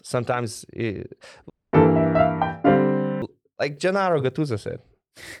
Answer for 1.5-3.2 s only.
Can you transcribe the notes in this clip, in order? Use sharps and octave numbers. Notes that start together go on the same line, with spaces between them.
G2 E3 A#3 A4
E5
E5
F5
G5
D3 G3 C4 F5